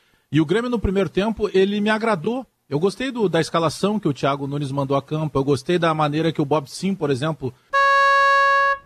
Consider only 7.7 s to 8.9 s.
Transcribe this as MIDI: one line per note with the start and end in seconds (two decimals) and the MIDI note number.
7.74 8.72 73